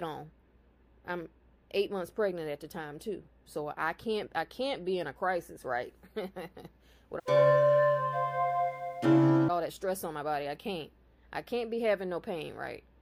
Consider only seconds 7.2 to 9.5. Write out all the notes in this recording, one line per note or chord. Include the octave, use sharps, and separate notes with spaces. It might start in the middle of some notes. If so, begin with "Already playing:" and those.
C#3 C5 D5 C#6 D6
F5
C#3 C4 D4 E4